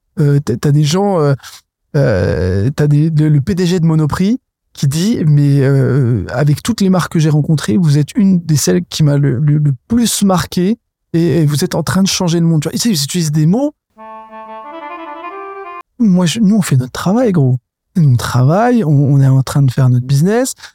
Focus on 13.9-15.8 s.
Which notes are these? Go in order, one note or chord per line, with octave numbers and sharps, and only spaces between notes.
A3
A3
A3
D4
E4
D4
F4
E4
D4
E4
F4
G4
G4
F4